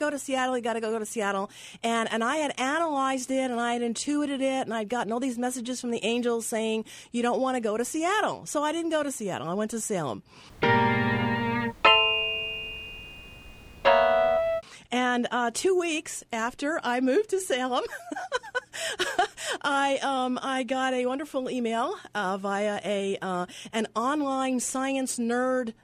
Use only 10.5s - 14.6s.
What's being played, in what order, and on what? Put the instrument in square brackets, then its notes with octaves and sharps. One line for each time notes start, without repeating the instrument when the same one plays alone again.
[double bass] G#2 B2 [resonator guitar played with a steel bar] G3 [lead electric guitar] A#3 [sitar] A#4
[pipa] A4 E5 C6 [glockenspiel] D#7 F7
[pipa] A#3 B3 C#5 [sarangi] E5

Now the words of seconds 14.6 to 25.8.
And uh, two weeks after I moved to Salem, I um, I got a wonderful email uh, via a uh, an online science nerd